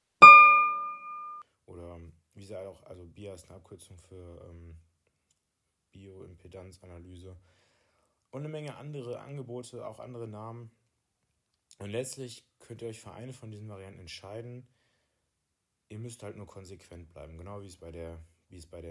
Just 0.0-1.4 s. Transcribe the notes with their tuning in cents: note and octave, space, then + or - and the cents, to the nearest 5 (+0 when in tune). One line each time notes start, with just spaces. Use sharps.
D6 +45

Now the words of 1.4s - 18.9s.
oder wie sie auch, also BIA ist eine Abkürzung für ähm, Bioimpedanzanalyse und eine Menge andere Angebote, auch andere Namen. Und letztlich könnt ihr euch für eine von diesen Varianten entscheiden. Ihr müsst halt nur konsequent bleiben, genau wie es bei der, wie es bei der